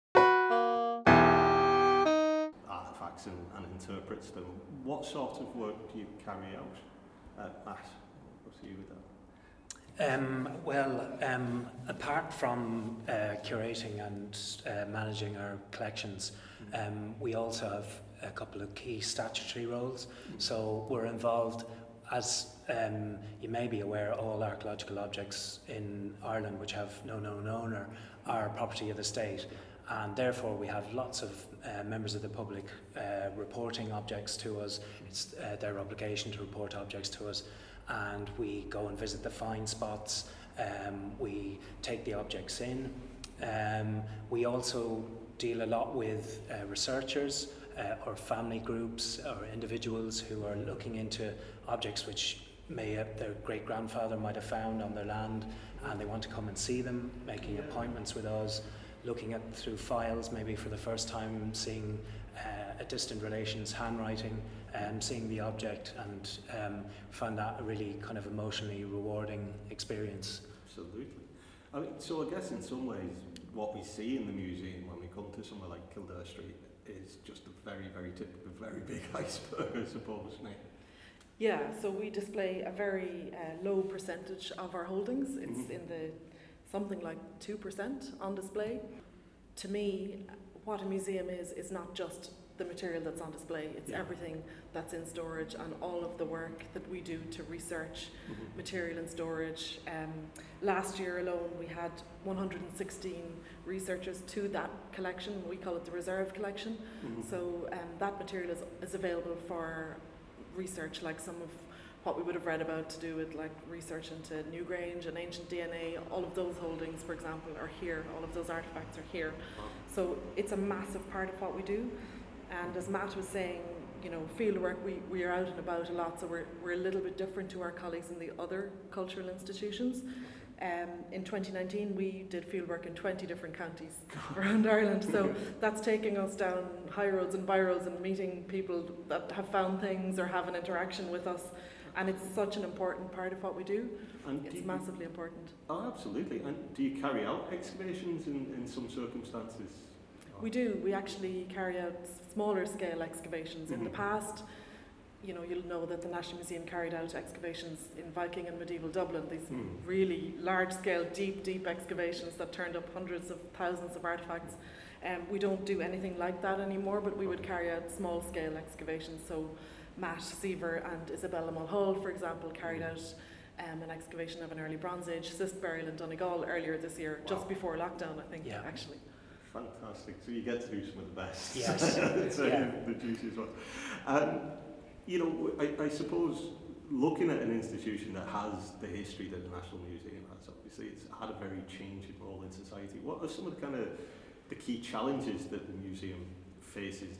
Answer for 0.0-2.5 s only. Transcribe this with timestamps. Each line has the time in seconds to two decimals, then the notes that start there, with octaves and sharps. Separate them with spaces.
0.15 F#4 B4
0.51 A#3
1.07 B1 E2 G4
2.05 D#4